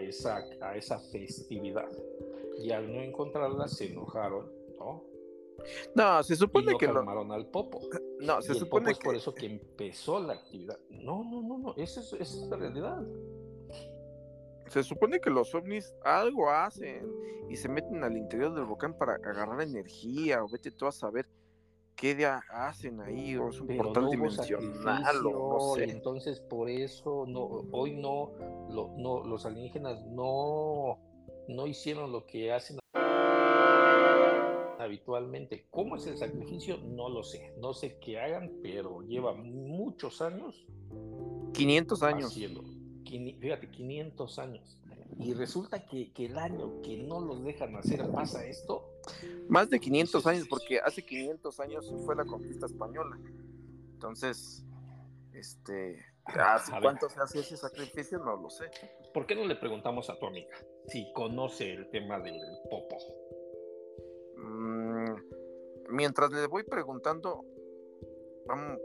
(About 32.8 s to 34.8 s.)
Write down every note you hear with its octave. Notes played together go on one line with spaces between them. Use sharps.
D#3 F3 C4 D4 E4